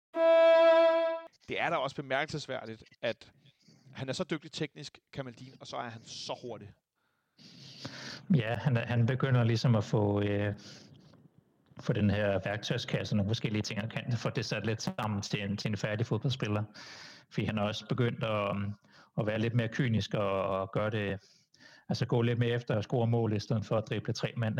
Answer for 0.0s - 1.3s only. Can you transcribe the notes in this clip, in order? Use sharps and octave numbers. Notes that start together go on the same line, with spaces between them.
E4